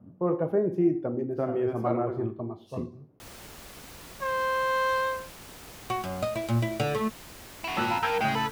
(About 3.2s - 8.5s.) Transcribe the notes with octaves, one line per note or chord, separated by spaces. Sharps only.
C5
F#4
F#2
D#5
E4
A#2
E4
D3
A3
E4 F#4
G#1 F2 A#2 E6 F#6
F5 A#5 B5
G2 A#4 E6 G6 G#6
A2 C#3 G#3 G5
A4 B4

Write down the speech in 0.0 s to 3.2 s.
¿no? Por el café en sí también es, También es es amargo, amargo. si lo tomas solo. Sí. ¿no?